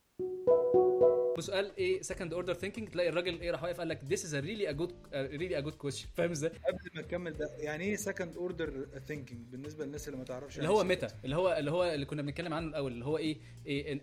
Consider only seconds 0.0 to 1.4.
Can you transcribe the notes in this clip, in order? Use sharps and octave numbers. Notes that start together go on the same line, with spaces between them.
F#4
B4 E5
F#4
B4 E5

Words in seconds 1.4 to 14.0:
بسؤال إيه second order thinking تلاقي الراجل إيه راح واقف قال لك a really a good uh, really a good question فاهم إزاي؟ قبل ما نكمل ده يعني إيه second order thinking بالنسبة للناس اللي ما تعرفش اللي يعني هو. meta اللي هو اللي هو اللي كنا بنتكلم عنه الأول اللي هو إيه, إيه